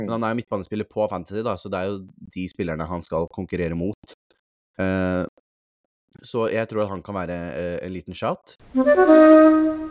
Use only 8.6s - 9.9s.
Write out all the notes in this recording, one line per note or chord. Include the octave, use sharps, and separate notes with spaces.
C4
D5
F#4
D#4